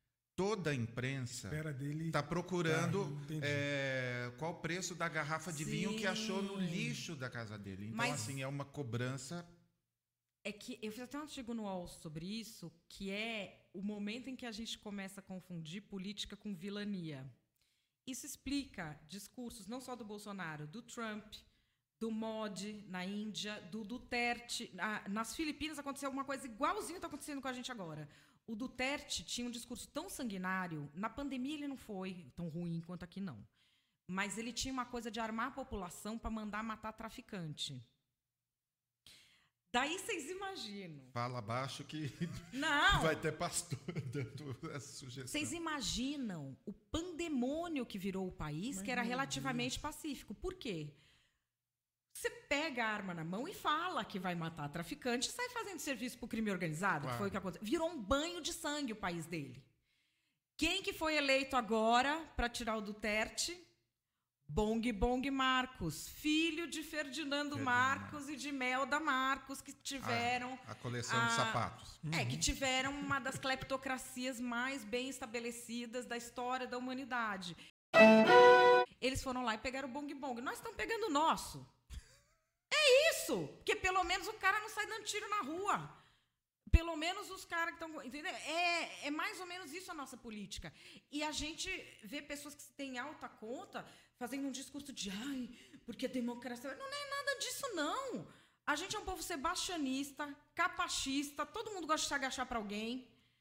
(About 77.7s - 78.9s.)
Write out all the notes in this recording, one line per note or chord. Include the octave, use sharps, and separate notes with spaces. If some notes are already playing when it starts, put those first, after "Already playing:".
A3 E5
F#4 B4